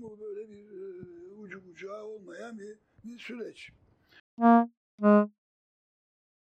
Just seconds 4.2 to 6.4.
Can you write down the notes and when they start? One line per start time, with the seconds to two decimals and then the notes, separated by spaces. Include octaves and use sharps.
4.40 A#3
5.01 G#3